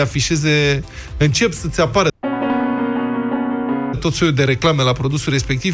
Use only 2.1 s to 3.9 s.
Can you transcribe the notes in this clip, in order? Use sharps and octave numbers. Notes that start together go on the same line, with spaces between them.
B2 C#4
B3
A#3 C#4
B3
B2
A#3
B2
A#3
B2 C#4
A#3
C#3 B3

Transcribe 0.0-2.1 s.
afișeze, încep să ți apară